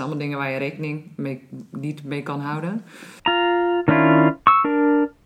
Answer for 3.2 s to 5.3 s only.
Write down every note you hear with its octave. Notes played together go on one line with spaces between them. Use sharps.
F4 A#5
D#3 C#4 D4 E4 F4
C#6 E6
D4 A#4